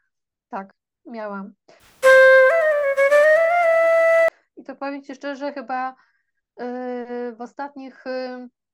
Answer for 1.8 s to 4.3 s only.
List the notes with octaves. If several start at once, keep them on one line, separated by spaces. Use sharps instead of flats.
C5
E5
D#5
D5
C#5
C#5
D5
D#5
E5
F5
E5